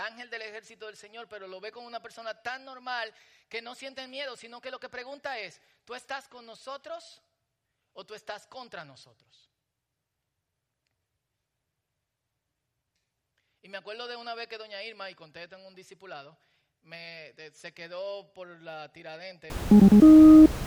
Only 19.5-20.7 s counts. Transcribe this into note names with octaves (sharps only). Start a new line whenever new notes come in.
G#3
G3
G#3
D#4